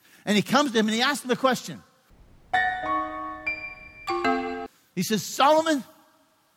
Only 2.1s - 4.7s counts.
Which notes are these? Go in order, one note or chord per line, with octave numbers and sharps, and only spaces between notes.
F#5 A6 A#6
D#4 C#6
D7
F4 G5 D6
C4 A4 F5